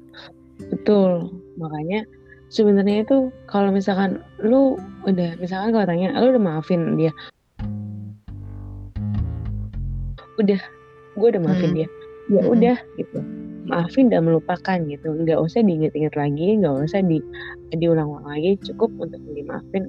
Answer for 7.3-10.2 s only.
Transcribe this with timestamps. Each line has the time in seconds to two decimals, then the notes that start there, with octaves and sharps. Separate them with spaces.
7.59 G#2 F#3
8.28 G1
8.96 G#2
9.14 A1 D#2
9.45 G#1
9.73 F1